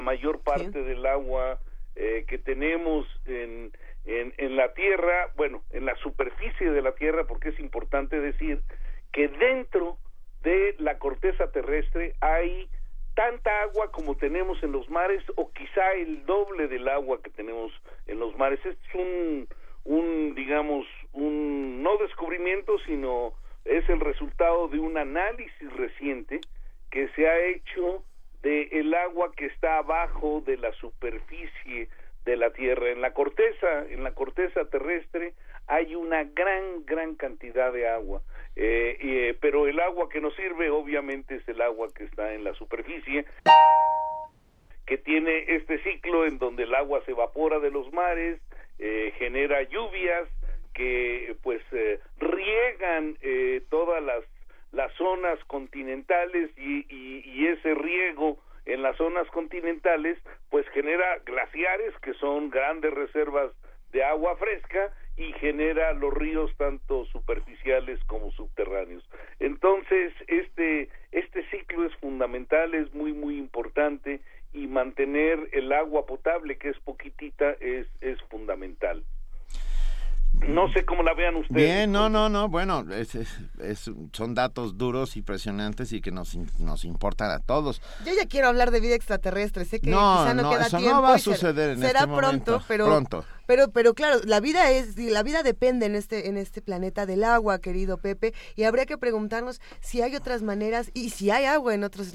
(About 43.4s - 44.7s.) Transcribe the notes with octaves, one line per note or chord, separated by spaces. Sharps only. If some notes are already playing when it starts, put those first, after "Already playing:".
D#5 G5 A#5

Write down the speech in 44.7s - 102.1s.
que tiene este ciclo en donde el agua se evapora de los mares, eh, genera lluvias que pues riegan todas las, las zonas continentales y, y ese riego en las zonas continentales pues genera glaciares que son grandes reservas de agua fresca y genera los ríos tanto superficiales como subterráneos. Entonces, este, este ciclo es fundamental, es muy, muy importante y mantener el agua potable, que es poquitita, es, es fundamental. No sé cómo la vean ustedes. Bien, no, no, no, bueno, es, es, son datos duros y presionantes y que nos, nos importan a todos. Yo ya quiero hablar de vida extraterrestre, sé que no, quizá no, no queda eso tiempo. no va a suceder en será este pronto, momento. pero Pronto. Pero, pero claro, la vida es, la vida depende en este, en este planeta del agua, querido Pepe, y habría que preguntarnos si hay otras maneras y si hay agua en otros,